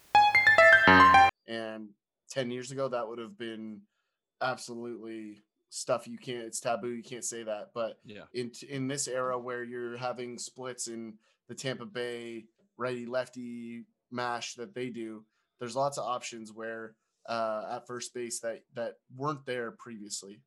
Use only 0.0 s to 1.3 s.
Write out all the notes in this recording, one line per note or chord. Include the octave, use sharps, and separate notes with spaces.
G#5
C7
A6
E5
G6
F#2
C6
G5